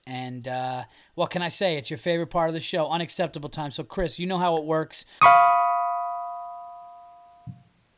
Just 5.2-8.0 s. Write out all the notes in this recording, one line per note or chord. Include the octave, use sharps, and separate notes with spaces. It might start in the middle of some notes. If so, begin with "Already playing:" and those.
F5 B5 C#6 D#6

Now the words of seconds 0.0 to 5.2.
And uh, what can I say? It's your favorite part of the show, unacceptable time. So Chris, you know how it works.